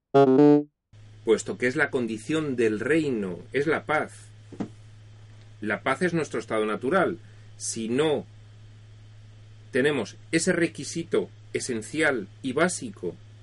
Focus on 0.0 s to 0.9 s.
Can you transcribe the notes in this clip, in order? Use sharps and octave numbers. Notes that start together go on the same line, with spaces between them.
C#3
C3
D3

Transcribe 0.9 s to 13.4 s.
puesto que es la condición del reino, es la paz. La paz es nuestro estado natural. Si no tenemos ese requisito esencial y básico